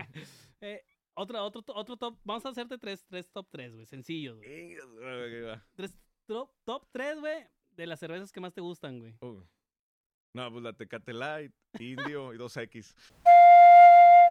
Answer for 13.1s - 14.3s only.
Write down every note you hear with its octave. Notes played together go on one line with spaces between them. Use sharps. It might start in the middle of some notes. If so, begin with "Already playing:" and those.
F5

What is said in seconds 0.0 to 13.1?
Eh, otro, otro, otro top. Vamos a hacerte tres, tres top 3, güey. Sencillos, güey. Tres, top, top 3, güey, de las cervezas que más te gustan, güey. Uh. No, pues la Tecate Light, Indio y 2X.